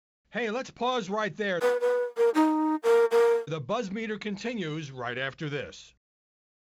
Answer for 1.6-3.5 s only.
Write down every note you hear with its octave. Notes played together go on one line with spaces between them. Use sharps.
B4
B4
A#4
D#4
A#4
A#4